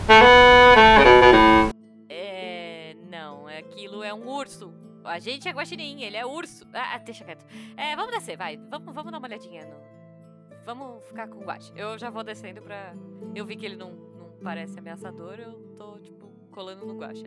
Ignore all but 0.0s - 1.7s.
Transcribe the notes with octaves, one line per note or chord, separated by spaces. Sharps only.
A3
B3
A3
C#3
B2
B2
A2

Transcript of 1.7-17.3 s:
É. Não, aquilo é um urso. A gente é guaxinim, ele é urso. Ah, deixa quieto. É, vamos descer, vai. Vamos, vamos dar uma olhadinha no. Vamos ficar com o guache. Eu já vou descendo pra. Eu vi que ele não, não parece ameaçador, eu tô, tipo, colando no guache.